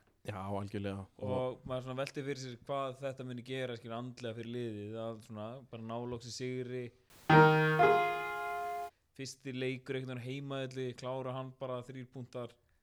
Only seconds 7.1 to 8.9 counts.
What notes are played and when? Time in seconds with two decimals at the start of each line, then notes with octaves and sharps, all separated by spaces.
7.30 D#3 A#4
7.79 F4 G#4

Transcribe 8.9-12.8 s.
fyrsti leikur einhvern veginn heimaðli klára hann bara þrýr púntar